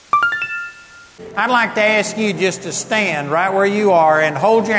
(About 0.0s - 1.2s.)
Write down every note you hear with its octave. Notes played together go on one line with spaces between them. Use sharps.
D6
F6
A6
E7